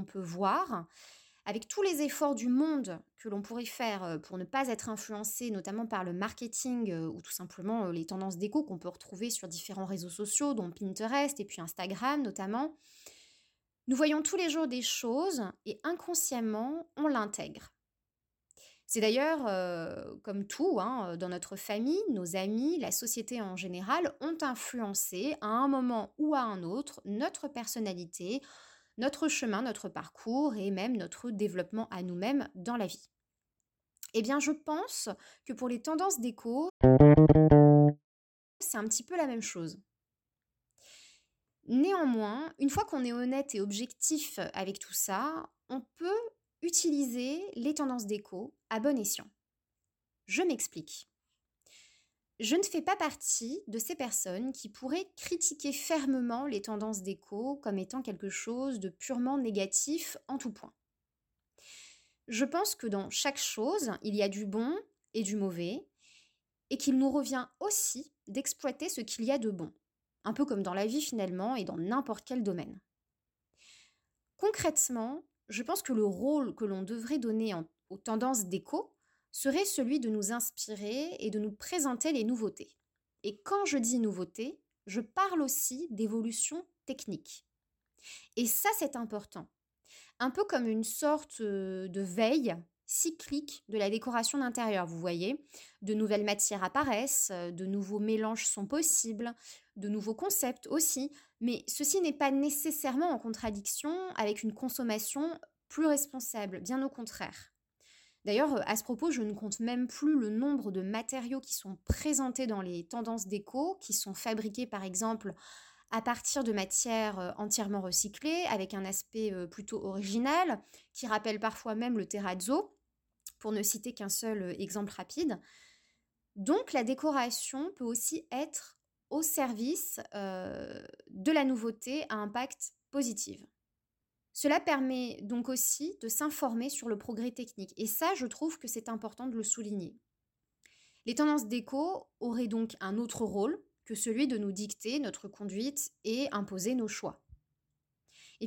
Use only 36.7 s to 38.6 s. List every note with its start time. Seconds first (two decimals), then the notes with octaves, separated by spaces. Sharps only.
36.84 C3
37.00 D3
37.17 D#3
37.29 D3
37.35 D#3
37.51 D3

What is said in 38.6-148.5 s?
c'est un petit peu la même chose. Néanmoins, une fois qu'on est honnête et objectif avec tout ça, on peut utiliser les tendances d'écho à bon escient. Je m'explique. Je ne fais pas partie de ces personnes qui pourraient critiquer fermement les tendances d'écho comme étant quelque chose de purement négatif en tout point. Je pense que dans chaque chose, il y a du bon et du mauvais, et qu'il nous revient aussi d'exploiter ce qu'il y a de bon, un peu comme dans la vie finalement et dans n'importe quel domaine. Concrètement, je pense que le rôle que l'on devrait donner aux tendances d'écho serait celui de nous inspirer et de nous présenter les nouveautés. Et quand je dis nouveautés, je parle aussi d'évolution technique. Et ça, c'est important. Un peu comme une sorte euh, de veille cyclique de la décoration d'intérieur, vous voyez. De nouvelles matières apparaissent, euh, de nouveaux mélanges sont possibles, de nouveaux concepts aussi, mais ceci n'est pas nécessairement en contradiction avec une consommation plus responsable, bien au contraire. D'ailleurs, à ce propos, je ne compte même plus le nombre de matériaux qui sont présentés dans les tendances déco, qui sont fabriqués par exemple à partir de matières euh, entièrement recyclées, avec un aspect euh, plutôt original, qui rappelle parfois même le terrazzo, pour ne citer qu'un seul euh, exemple rapide. Donc la décoration peut aussi être au service de la nouveauté à impact positif. Cela permet donc aussi de s'informer sur le progrès technique. Et ça, je trouve que c'est important de le souligner. Les tendances d'éco auraient donc un autre rôle que celui de nous dicter notre conduite et imposer nos choix. Et